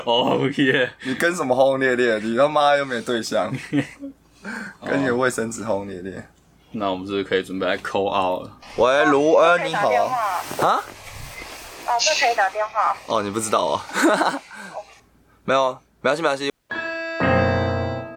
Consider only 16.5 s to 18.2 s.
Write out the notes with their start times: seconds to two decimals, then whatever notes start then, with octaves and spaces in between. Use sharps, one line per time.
16.71 E4 G#6
17.20 F#1 B1 C4 D#6 A#6